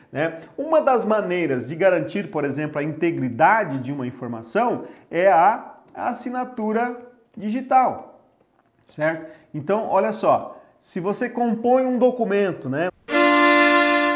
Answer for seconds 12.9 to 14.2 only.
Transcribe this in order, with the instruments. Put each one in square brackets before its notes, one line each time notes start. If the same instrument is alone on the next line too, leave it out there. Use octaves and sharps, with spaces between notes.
[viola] D4 F4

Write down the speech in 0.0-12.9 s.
Né? Uma das maneiras de garantir, por exemplo, a integridade de uma informação é a assinatura digital, certo? Então, olha só, se você compõe um documento, né?